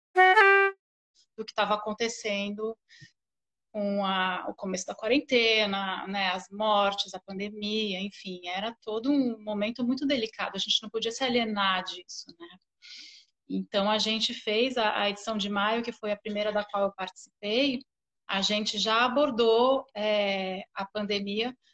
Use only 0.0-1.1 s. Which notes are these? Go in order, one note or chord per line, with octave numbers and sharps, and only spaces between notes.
F#4
A4
G4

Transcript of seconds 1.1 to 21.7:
do que estava acontecendo com a, o começo da quarentena, né, as mortes, a pandemia, enfim, era todo um momento muito delicado, a gente não podia se alienar disso, né. Então, a gente fez a, a edição de maio, que foi a primeira da qual eu participei, a gente já abordou é, a pandemia